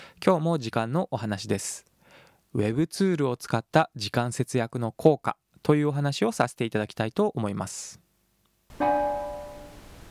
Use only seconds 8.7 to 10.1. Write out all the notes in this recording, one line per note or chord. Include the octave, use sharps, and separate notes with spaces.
D4 C5 D5 F#5 G#5 B5